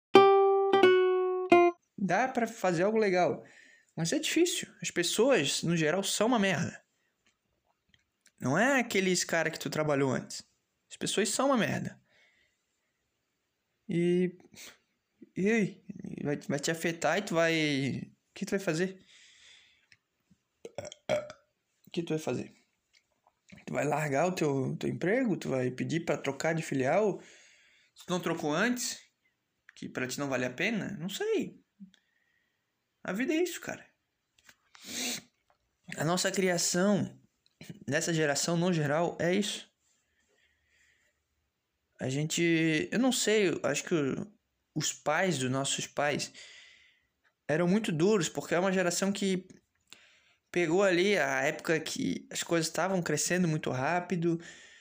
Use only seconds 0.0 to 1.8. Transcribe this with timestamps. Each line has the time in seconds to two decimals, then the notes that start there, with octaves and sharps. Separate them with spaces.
0.15 G4
0.73 G4
0.83 F#4
1.52 F4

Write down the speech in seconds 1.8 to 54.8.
dá para fazer algo legal, mas é difícil. As pessoas, no geral, são uma merda. Não é aqueles cara que tu trabalhou antes. As pessoas são uma merda. E. E aí? Vai, vai te afetar e tu vai. O que tu vai fazer? O que tu vai fazer? Tu vai largar o teu, teu emprego? Tu vai pedir para trocar de filial? Se tu não trocou antes? Que pra ti não vale a pena? Não sei. A vida é isso, cara. A nossa criação nessa geração no geral é isso. A gente, eu não sei, acho que os pais dos nossos pais eram muito duros, porque é uma geração que pegou ali a época que as coisas estavam crescendo muito rápido,